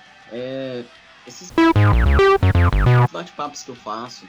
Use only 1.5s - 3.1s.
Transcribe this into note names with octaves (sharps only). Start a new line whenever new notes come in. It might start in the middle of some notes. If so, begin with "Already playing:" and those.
E4
G#2
A#1
C#2
G4
F#2
F2
G1
B2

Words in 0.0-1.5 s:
É, esses